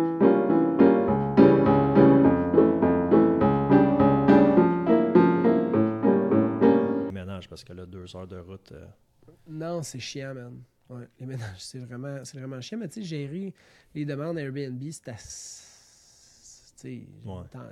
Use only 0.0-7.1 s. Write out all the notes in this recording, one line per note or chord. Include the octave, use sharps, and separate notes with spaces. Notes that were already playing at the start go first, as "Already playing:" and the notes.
Already playing: E3
G3 A#3 C#4 F4
E3
G3 A#3 C#4 F4
C#2
C#3 E3 G3 C#4
C#2
C#3 E3 G3 C#4
F2
E3 A3
F2
E3 A3
C#2
C#3 G3 D4 G4
C#2
C#3 G3 D4 G4
F3
A#3 E4
F3
A#3 E4
A2
G3 A#3 C#4
A2
G3 A#3 C#4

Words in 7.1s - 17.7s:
ménages, parce que là, deux heures de route. euh, Non, c'est chiant, man. Ouais, les ménages, c'est vraiment, c'est vraiment chiant. Mais tu sais, gérer les demandes Airbnb, c'est assez. Tu Ouais.